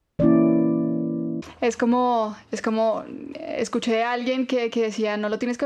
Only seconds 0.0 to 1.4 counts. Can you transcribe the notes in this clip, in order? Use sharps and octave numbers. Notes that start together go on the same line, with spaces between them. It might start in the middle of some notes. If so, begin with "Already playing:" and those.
E3 A#3 C#4 E4 D5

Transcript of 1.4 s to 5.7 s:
Es como, es como, eh, escuché a alguien que, que decía, no lo tienes que